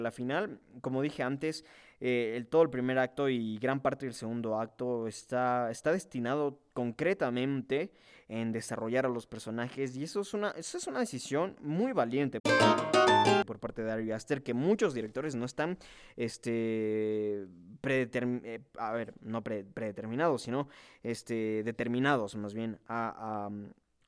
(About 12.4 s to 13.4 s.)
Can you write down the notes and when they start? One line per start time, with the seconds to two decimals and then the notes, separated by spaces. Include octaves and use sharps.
12.45 D4 A4 C5
12.60 G#3 A3 D#4 F4
12.78 D#3
12.93 F4 F#4 D#5 F#5
13.07 G#2 A5
13.25 G#3 G4 F5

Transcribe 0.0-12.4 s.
a la final, como dije antes, eh, el, todo el primer acto y gran parte del segundo acto está, está destinado concretamente en desarrollar a los personajes y eso es una, eso es una decisión muy valiente